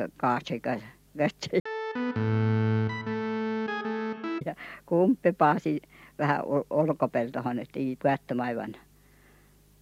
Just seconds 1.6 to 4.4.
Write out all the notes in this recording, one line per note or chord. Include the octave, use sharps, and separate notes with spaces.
A4
B3
A2
B5
A3
G#4
A3
E4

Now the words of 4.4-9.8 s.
ja kumpi paasi vähän olkapeltohan, ei päättämään aivan.